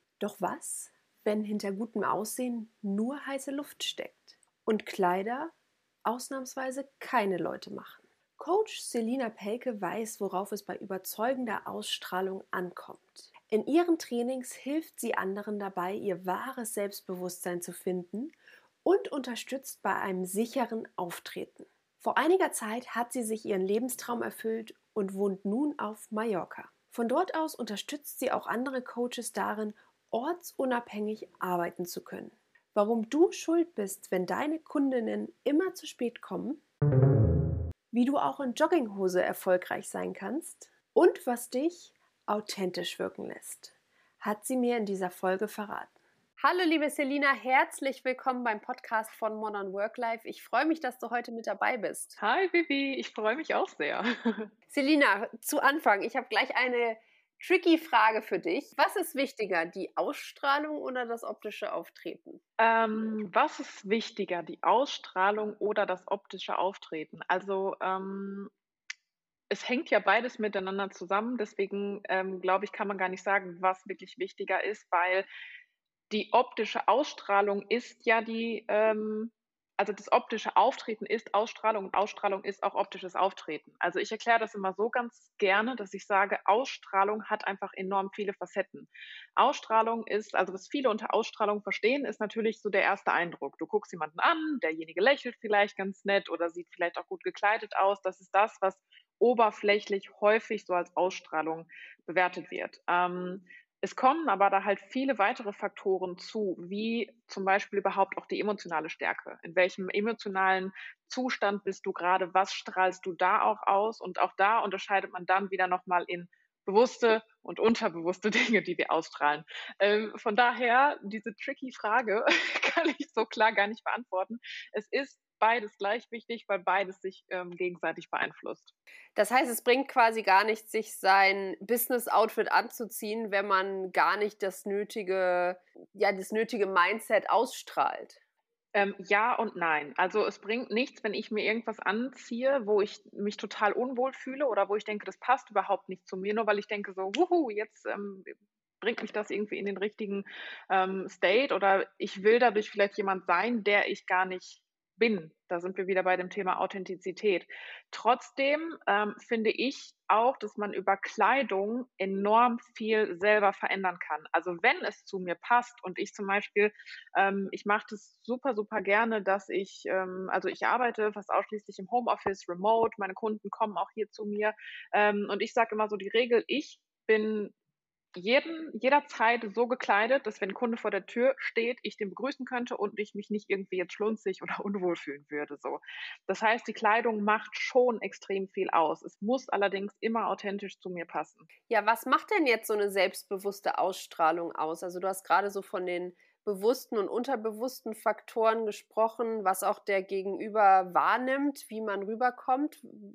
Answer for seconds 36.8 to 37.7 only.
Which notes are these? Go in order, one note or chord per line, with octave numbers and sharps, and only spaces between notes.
D3
C3
C#3
A2
E2